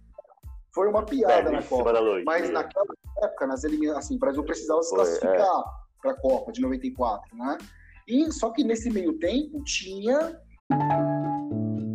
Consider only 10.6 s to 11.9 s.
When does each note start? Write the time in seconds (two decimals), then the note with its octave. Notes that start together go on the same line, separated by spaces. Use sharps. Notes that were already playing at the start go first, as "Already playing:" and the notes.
10.70 D3 G#5
10.80 A5
10.90 E5 G#5
10.98 D4
11.24 D4
11.51 A2
11.78 A2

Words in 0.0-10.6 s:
foi uma piada é, na Copa. Mas naquela época, nas eliminações, assim, o Brasil precisava se classificar é. para a Copa de 94, né? E só que nesse meio tempo tinha